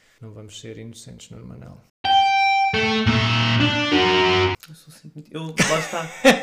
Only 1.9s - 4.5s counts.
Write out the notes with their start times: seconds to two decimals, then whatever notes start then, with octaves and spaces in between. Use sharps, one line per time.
2.05 G5
2.74 A3
3.07 A#2 E5
3.60 D4
3.92 F#4 A#4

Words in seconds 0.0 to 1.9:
Não vamos ser inocentes no Manel.